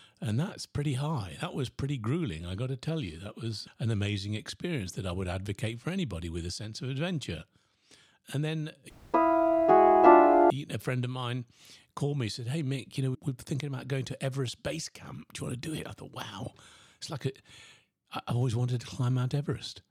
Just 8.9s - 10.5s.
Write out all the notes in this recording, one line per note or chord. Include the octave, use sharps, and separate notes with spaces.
E4 F5 D#6
G#3 F#4 G#4
D4 F4 E5